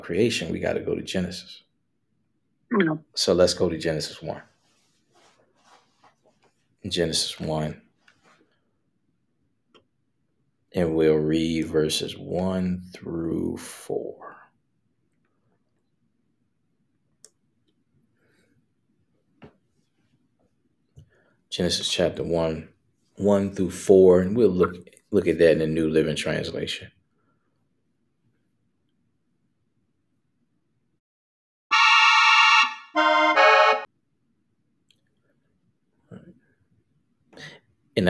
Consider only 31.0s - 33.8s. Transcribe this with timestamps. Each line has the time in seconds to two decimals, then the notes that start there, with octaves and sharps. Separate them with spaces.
31.72 A5 A#5 C#6 D6 E6 F6
32.96 D#4 F5 C6
33.36 A4 C#5 D#5 F#5 G#5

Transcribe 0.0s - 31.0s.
creation, we got to go to Genesis. Yeah. So let's go to Genesis 1. Genesis 1. And we'll read verses 1 through 4. Genesis chapter 1, 1 through 4. And we'll look look at that in the New Living Translation.